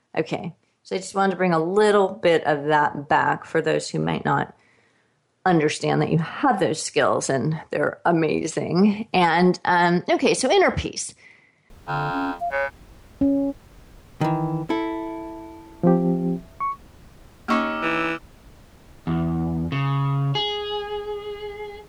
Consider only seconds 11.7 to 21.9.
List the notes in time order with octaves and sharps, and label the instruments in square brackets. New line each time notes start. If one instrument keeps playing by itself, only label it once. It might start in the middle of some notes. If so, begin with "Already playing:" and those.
[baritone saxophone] F2 [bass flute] D3
[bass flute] C#4
F5
[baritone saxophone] C#3 [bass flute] C#5
[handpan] C#4
[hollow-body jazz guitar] D#3 E3
E4 A4
[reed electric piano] F3 C4 G4
C#6
[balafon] A#3 C#6 [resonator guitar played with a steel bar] C#4 D#4 G4 [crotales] D6 E6 F6
[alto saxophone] E3
[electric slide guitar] E2
C#3
G#4